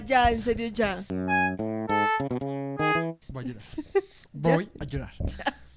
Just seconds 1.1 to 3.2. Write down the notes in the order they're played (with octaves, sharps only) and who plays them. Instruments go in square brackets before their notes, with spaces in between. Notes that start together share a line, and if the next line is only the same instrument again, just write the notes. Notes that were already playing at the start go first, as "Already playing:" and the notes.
Already playing: [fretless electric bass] F#2
[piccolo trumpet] G#5
[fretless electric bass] A2
[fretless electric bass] G#2 [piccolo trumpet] A4
[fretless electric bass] C#3
B2
C#3
[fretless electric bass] D#3 [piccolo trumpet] G#4
[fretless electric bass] E3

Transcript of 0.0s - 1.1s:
ya, ya, en serio, ya.